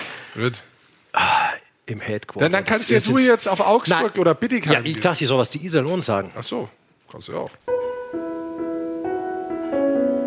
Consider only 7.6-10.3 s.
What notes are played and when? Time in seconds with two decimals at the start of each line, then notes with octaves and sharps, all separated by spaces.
7.68 B4
8.13 E4
8.58 E4
9.04 F#4
9.50 E4
9.72 C#4
9.95 B3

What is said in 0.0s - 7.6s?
Gut. im Headquarter. Dann, dann kannst ja Das du jetzt auf Augsburg Nein. oder Bittigheim Ja, ich dachte, ich soll was zu Iserlohn sagen. Ach so, kannst du auch.